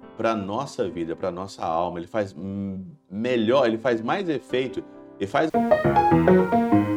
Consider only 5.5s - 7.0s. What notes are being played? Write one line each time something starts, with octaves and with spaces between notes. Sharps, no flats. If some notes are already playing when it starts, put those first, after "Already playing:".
A#3
D#5
C#2
G#5
E2
F#3
A#4
A#3
G#2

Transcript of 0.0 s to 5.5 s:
para nossa vida, para nossa alma, ele faz melhor, ele faz mais efeito, e faz